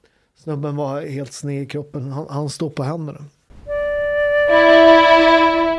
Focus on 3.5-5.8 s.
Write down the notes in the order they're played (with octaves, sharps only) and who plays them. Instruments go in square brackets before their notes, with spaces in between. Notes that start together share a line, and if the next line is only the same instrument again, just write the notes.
[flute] D5
[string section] E4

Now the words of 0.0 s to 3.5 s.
Snubben var helt sned i kroppen. Han, han står på händerna.